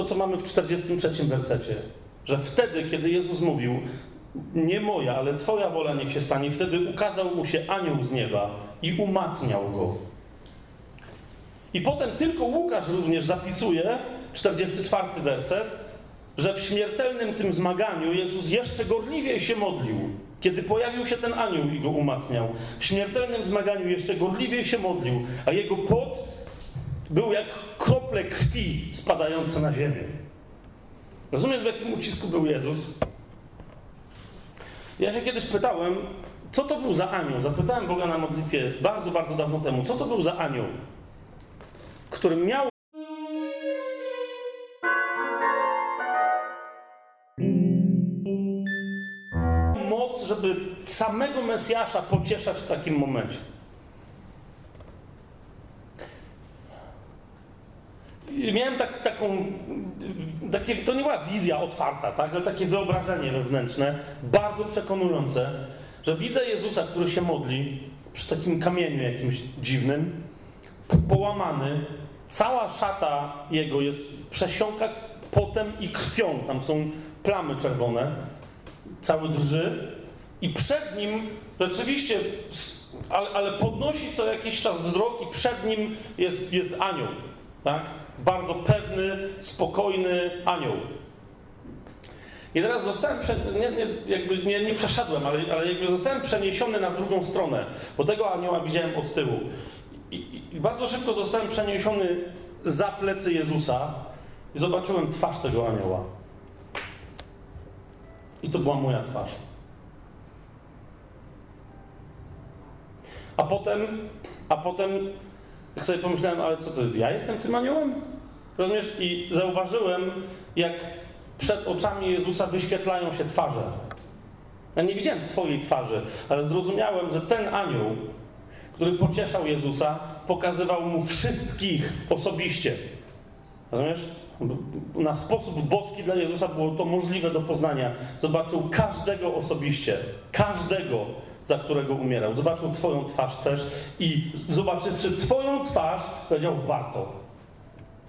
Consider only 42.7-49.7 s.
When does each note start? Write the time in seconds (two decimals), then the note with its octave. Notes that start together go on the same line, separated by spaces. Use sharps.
42.92 D#4
43.31 C#5
43.66 C5
43.97 B4
44.83 F4 B4 C#5
45.16 A#3 C#4
45.41 C5 C#5 A5 A#5
45.98 D5 F#5
46.14 D#5
47.38 C3 F3 G3
48.26 G3
48.66 A6
49.33 E2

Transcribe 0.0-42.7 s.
co mamy w 43 wersecie, że wtedy, kiedy Jezus mówił, nie moja, ale Twoja wola niech się stanie, wtedy ukazał mu się anioł z nieba i umacniał go. I potem tylko Łukasz również zapisuje, 44 werset, że w śmiertelnym tym zmaganiu Jezus jeszcze gorliwiej się modlił. Kiedy pojawił się ten anioł i go umacniał, w śmiertelnym zmaganiu jeszcze gorliwiej się modlił, a jego pot był jak krople krwi spadające na ziemię. Rozumiesz, w jakim ucisku był Jezus? Ja się kiedyś pytałem, co to był za anioł? Zapytałem Boga na modlitwie bardzo, bardzo dawno temu, co to był za anioł? Który miał